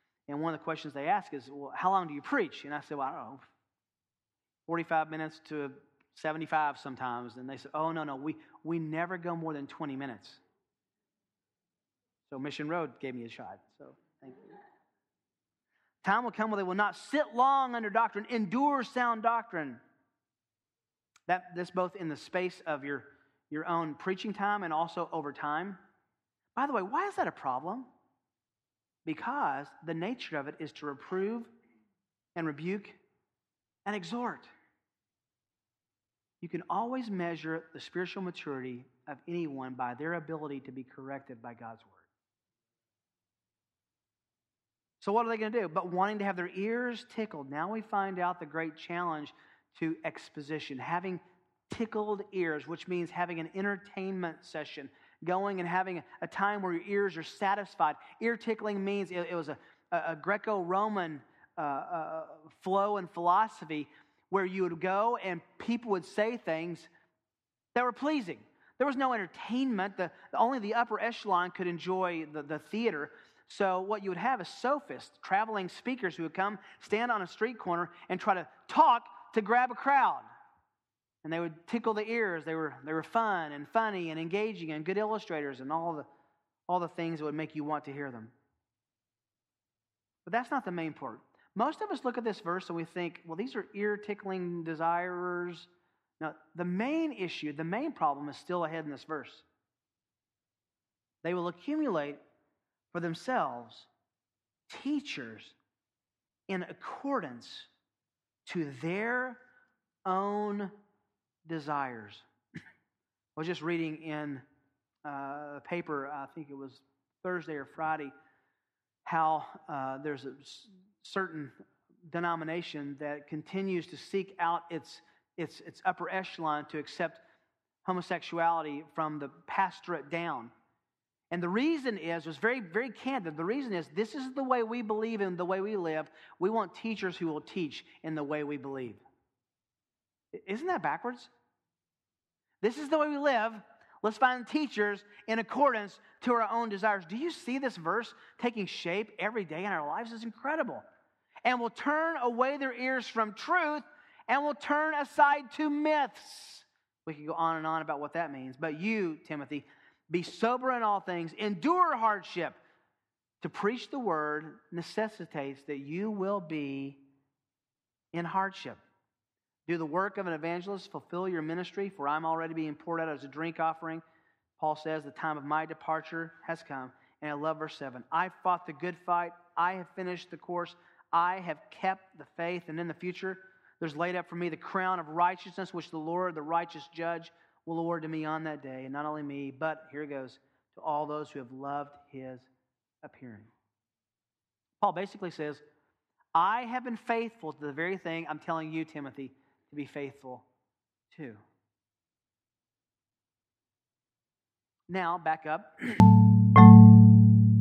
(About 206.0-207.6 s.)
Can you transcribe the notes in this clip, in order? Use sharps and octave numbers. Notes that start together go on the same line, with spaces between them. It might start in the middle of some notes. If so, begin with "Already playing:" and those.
Already playing: A2 F#3 A3 A5
A2 F#3 A3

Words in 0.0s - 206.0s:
And one of the questions they asked is, Well, how long do you preach? And I said, Well, I don't know, 45 minutes to 75 sometimes. And they said, Oh, no, no, we, we never go more than 20 minutes. So Mission Road gave me a shot. So thank you. Time will come when they will not sit long under doctrine, endure sound doctrine. That, this both in the space of your your own preaching time and also over time. By the way, why is that a problem? Because the nature of it is to reprove and rebuke and exhort. You can always measure the spiritual maturity of anyone by their ability to be corrected by God's word. So, what are they going to do? But wanting to have their ears tickled. Now we find out the great challenge to exposition, having tickled ears, which means having an entertainment session, going and having a time where your ears are satisfied. Ear tickling means it, it was a, a Greco Roman uh, uh, flow and philosophy where you would go and people would say things that were pleasing. There was no entertainment. The, only the upper echelon could enjoy the, the theater. So, what you would have is sophists, traveling speakers who would come, stand on a street corner, and try to talk to grab a crowd and they would tickle the ears. They were, they were fun and funny and engaging and good illustrators and all the, all the things that would make you want to hear them. But that's not the main part. Most of us look at this verse and we think, well, these are ear tickling desirers. Now, the main issue, the main problem is still ahead in this verse. They will accumulate for themselves teachers in accordance to their own desires. I was just reading in uh, a paper, I think it was Thursday or Friday, how uh, there's a certain denomination that continues to seek out its, its, its upper echelon to accept homosexuality from the pastorate down. And the reason is, was very, very candid. The reason is this is the way we believe in the way we live. We want teachers who will teach in the way we believe. Isn't that backwards? This is the way we live. Let's find teachers in accordance to our own desires. Do you see this verse taking shape every day in our lives? It's incredible. And will turn away their ears from truth and will turn aside to myths. We could go on and on about what that means. But you, Timothy, be sober in all things, endure hardship. To preach the word necessitates that you will be in hardship. Do the work of an evangelist, fulfill your ministry, for I'm already being poured out as a drink offering. Paul says, The time of my departure has come. And I love verse 7. I fought the good fight. I have finished the course. I have kept the faith. And in the future, there's laid up for me the crown of righteousness, which the Lord, the righteous judge, will award to me on that day. And not only me, but here it goes to all those who have loved his appearing. Paul basically says, I have been faithful to the very thing I'm telling you, Timothy, to be faithful to. Now, back up